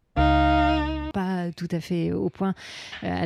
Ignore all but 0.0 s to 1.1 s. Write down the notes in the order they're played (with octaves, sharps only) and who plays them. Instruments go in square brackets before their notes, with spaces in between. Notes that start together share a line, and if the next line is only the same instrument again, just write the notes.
[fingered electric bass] C#2 [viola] D#4 [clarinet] F5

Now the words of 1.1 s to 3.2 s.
pas tout à fait au point euh, à